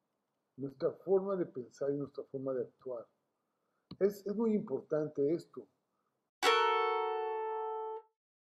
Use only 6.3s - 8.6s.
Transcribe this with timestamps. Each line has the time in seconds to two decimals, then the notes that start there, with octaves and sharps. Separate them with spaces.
6.43 F#4 G4 A4 A#4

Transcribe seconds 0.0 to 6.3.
nuestra forma de pensar y nuestra forma de actuar. Es, muy importante esto.